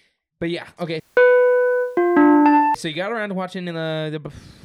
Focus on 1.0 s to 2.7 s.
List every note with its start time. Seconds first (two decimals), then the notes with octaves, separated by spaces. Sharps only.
1.17 B4
1.97 F4
2.17 D4
2.46 A5